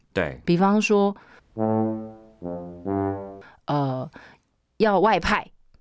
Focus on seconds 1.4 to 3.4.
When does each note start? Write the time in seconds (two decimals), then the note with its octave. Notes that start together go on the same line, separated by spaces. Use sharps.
1.57 A2
2.42 F2
2.85 G2